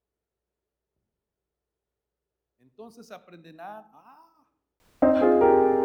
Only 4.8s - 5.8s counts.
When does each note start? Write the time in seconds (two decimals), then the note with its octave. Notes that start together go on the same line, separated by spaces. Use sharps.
5.02 C4 D#4
5.21 F4 G#4
5.41 G4 A#4